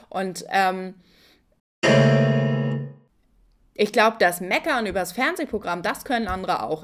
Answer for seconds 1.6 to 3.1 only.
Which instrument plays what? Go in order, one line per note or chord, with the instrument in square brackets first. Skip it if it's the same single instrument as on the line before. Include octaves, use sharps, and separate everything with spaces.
[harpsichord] D#2 A2 C#3 E3 G#3 C4